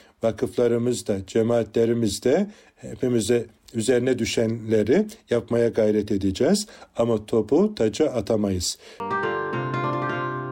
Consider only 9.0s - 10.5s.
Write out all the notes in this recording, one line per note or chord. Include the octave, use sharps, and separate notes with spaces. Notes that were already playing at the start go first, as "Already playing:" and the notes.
Already playing: G2 G3 A#3
G4
D3 F4
C3 F4
F4
D4
F4
G4
C3 F4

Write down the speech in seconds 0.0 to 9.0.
vakıflarımız da, cemaatlerimiz de hepimize üzerine düşenleri yapmaya gayret edeceğiz. Ama topu taca atamayız.